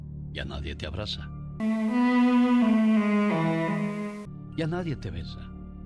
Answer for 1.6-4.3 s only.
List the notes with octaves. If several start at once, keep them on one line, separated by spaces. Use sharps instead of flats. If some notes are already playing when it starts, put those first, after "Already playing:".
Already playing: A3
B3
A3
G#3
E3
G#3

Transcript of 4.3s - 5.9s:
ya nadie te besa.